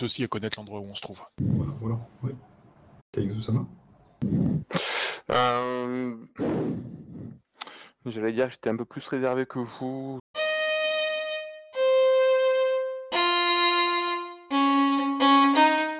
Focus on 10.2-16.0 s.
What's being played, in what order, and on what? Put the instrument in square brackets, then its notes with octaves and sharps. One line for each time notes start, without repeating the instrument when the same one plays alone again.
[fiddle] D#5
C5
F4
C#4
C#4
D#4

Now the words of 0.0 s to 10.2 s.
aussi à connaître l'endroit où on se trouve. Voilà, voilà, ouais. Kaigo-sama Euh, J'allais dire que j'étais un peu plus réservé que vous